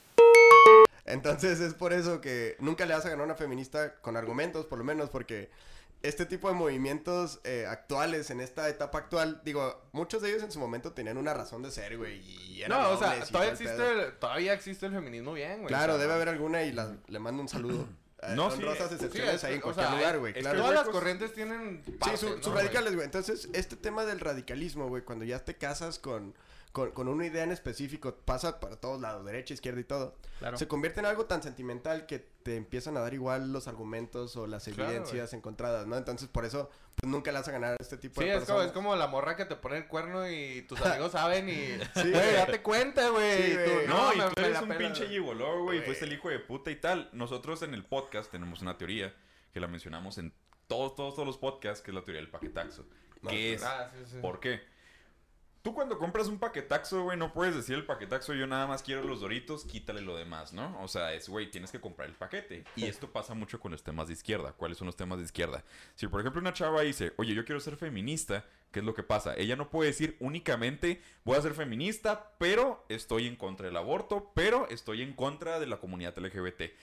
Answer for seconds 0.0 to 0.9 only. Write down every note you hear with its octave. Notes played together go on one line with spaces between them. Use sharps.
A#4
C#7
C#6
A4